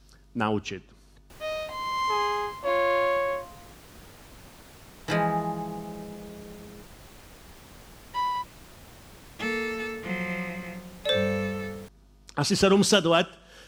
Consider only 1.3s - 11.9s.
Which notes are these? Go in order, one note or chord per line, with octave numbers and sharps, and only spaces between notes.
D#5
C6
G#4
F4 C#5
E3 F3 G#3
B5
A#3 A4
F3 F#3
G2 A4 C5 D5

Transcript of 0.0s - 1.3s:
naučit.